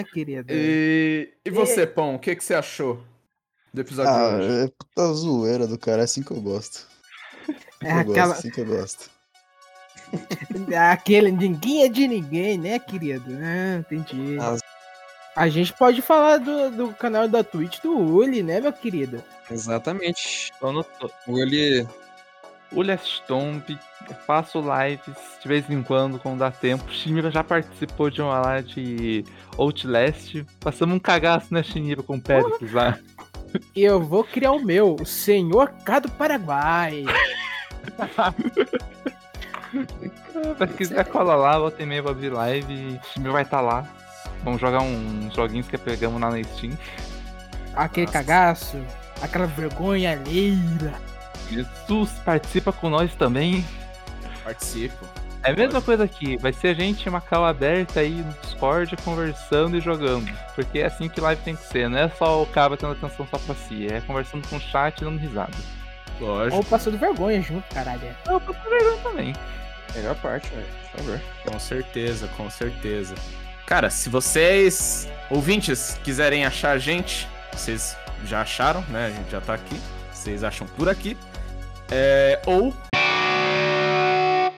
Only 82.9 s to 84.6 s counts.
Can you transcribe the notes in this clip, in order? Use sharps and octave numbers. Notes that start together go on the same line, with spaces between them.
F#4 D5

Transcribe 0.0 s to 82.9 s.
querido? E, e você, Pão, o que, que você achou do episódio Ah, de hoje? é puta zoeira do cara, é assim que eu gosto. É eu aquela, gosto, assim que eu gosto. aquele ninguém é de ninguém, né, querido? Ah, entendi. Ah. A gente pode falar do, do canal da Twitch do Uli, né, meu querido? Exatamente. Tô no O Ulha Stomp, faço lives de vez em quando, quando dá tempo. Shimira já participou de uma lá de Outlast. Passamos um cagaço na Shimira com o Péricles lá. Eu vou criar o meu, o Senhor K do Paraguai. Pra quem quiser, cola lá, volta e meia pra abrir live. e Shimira vai estar lá. Vamos jogar uns joguinhos que pegamos lá na Steam. Aquele cagaço, aquela vergonha alheira. Jesus participa com nós também. Participo. É a mesma coisa aqui, vai ser a gente uma cal aberta aí no Discord conversando e jogando. Porque é assim que live tem que ser, não é só o cara tendo atenção só pra si, é conversando com o chat e dando risada. Lógico. Ou passando vergonha junto, caralho. Eu tô vergonha também. melhor parte, velho. Por favor. Com certeza, com certeza. Cara, se vocês, ouvintes, quiserem achar a gente, vocês já acharam, né? A gente já tá aqui. Vocês acham por aqui. É, ou